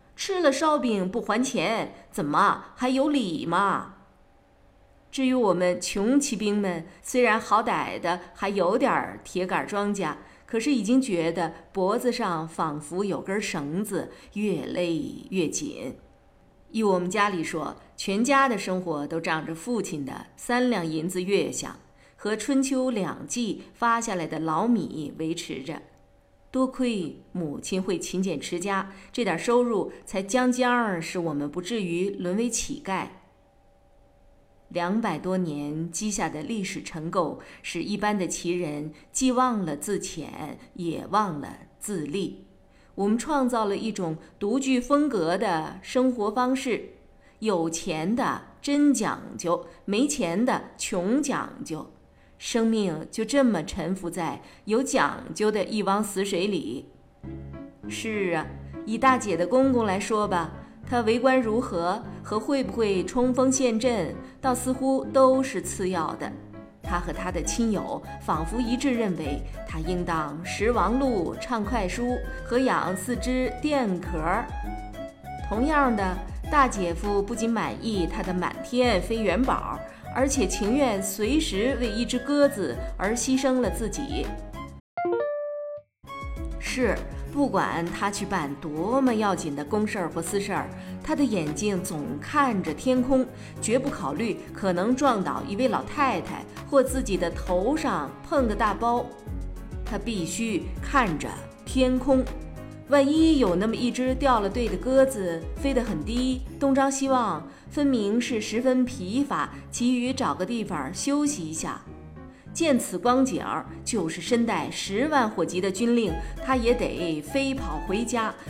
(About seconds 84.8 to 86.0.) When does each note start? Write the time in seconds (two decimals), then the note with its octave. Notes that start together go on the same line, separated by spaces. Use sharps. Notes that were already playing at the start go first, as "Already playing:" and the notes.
84.97 F5
85.05 F4
85.12 A#4
85.20 D5